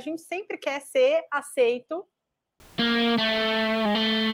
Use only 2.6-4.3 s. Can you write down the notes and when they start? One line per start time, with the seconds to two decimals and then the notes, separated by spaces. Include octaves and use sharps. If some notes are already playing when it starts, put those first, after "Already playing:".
2.79 A#3
3.18 A3
3.85 G#3
3.95 A3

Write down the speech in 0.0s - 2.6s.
gente sempre quer ser aceito